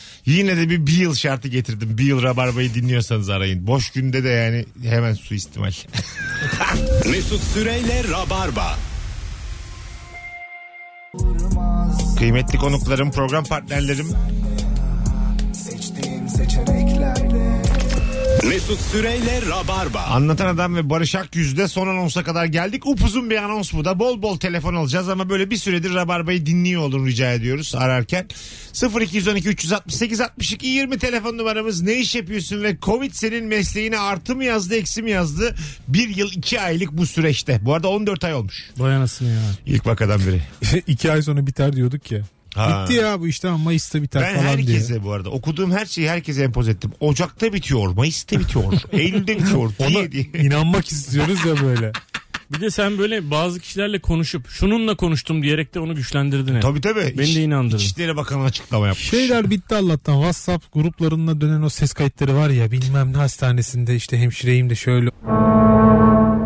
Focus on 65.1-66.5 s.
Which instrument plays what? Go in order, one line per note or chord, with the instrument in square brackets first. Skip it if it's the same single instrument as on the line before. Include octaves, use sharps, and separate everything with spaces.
[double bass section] A#1 D#2 G#2 [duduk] A3